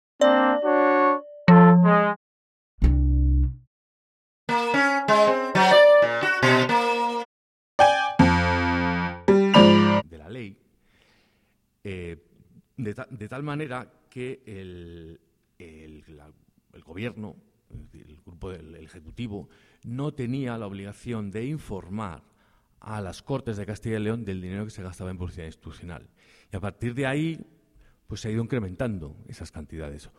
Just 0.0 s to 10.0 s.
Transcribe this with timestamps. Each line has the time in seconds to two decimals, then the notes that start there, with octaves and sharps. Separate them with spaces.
0.21 A#3 C4 D4 D5
0.64 D4 F#4 C#5
1.48 F3 F4 A4
1.84 G#3
2.82 C2 D4
4.49 A#3
4.74 C#4
5.08 G#3
5.27 C4
5.55 F#3
5.71 D5
6.02 A#2
6.23 F#4
6.43 B2
6.69 A#3
7.79 D5 G5 G#5
8.19 F2
9.28 G3
9.54 G#2 F3 D5 B5 F7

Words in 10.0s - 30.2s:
de la ley, eh, de, de, tal manera que el, gobierno, el grupo del Ejecutivo, no tenía la obligación de informar a las Cortes de Castilla y León del dinero que se gastaba en publicidad institucional. Y a partir de ahí, pues se ha ido incrementando esas cantidades.